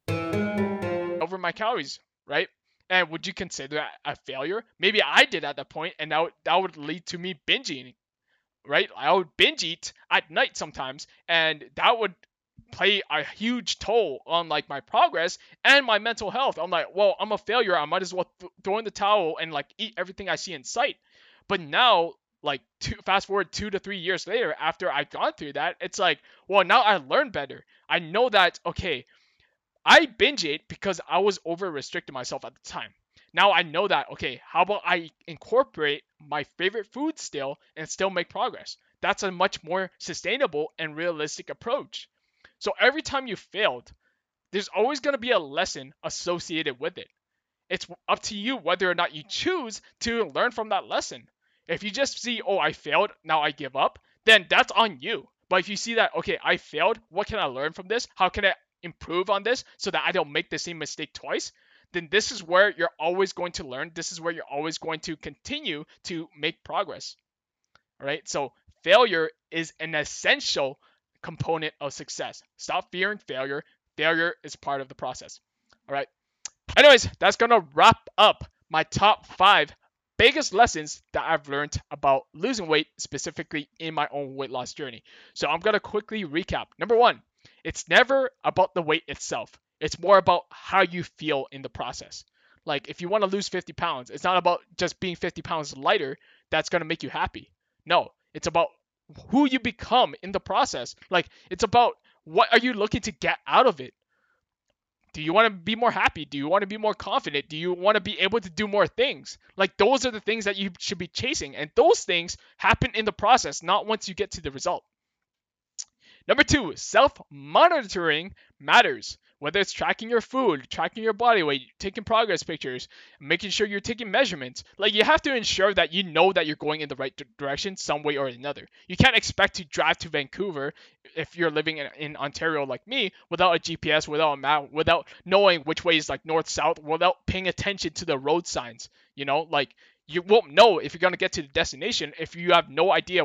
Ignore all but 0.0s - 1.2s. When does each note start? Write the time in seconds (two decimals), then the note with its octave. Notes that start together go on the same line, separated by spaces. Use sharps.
0.08 E3
0.33 G#3
0.58 G3
0.82 F3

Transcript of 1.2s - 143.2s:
over my calories, right? And would you consider that a failure? Maybe I did at that point, and that would, that would lead to me binge eating, right? I would binge eat at night sometimes, and that would play a huge toll on like my progress and my mental health. I'm like, well, I'm a failure. I might as well th- throw in the towel and like eat everything I see in sight. But now, like, two, fast forward two to three years later, after I've gone through that, it's like, well, now I learn better. I know that okay, I binge ate because I was over restricting myself at the time. Now I know that okay, how about I incorporate my favorite food still and still make progress? That's a much more sustainable and realistic approach. So every time you failed, there's always going to be a lesson associated with it. It's up to you whether or not you choose to learn from that lesson. If you just see, oh, I failed, now I give up, then that's on you. But if you see that, okay, I failed, what can I learn from this? How can I improve on this so that I don't make the same mistake twice? Then this is where you're always going to learn. This is where you're always going to continue to make progress. All right. So failure is an essential component of success. Stop fearing failure. Failure is part of the process. All right. Anyways, that's going to wrap up my top five biggest lessons that I've learned about losing weight, specifically in my own weight loss journey. So I'm going to quickly recap. Number one, it's never about the weight itself, it's more about how you feel in the process. Like if you want to lose 50 pounds, it's not about just being 50 pounds lighter that's going to make you happy. No, it's about who you become in the process. Like it's about what are you looking to get out of it? Do you want to be more happy? Do you want to be more confident? Do you want to be able to do more things? Like those are the things that you should be chasing. And those things happen in the process, not once you get to the result. Number two, self monitoring matters. Whether it's tracking your food, tracking your body weight, taking progress pictures, making sure you're taking measurements. Like you have to ensure that you know that you're going in the right direction some way or another. You can't expect to drive to Vancouver if you're living in, in Ontario like me without a GPS, without a map, without knowing which way is like north south, without paying attention to the road signs. You know, like you won't know if you're going to get to the destination if you have no idea